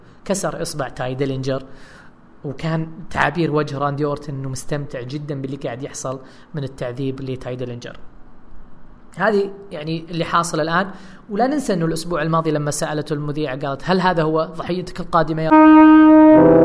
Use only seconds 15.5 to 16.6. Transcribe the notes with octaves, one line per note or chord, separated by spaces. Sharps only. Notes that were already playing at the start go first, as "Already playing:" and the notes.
Already playing: D#4
E2 C3 E3